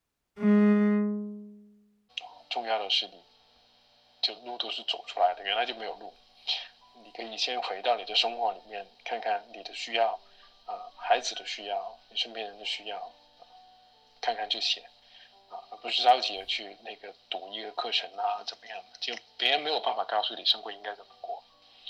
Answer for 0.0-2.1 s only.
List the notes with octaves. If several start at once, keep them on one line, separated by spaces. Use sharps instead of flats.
G#3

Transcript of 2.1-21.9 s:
重要的是你。就路都是走出来的，原来就没有路。你可以先回到你的生活里面，看看你的需要，啊，孩子的需要，你身边人的需要，看看这些，啊，而不是着急的去那个读一个课程啊，怎么样的？就别人没有办法告诉你生活应该怎么过。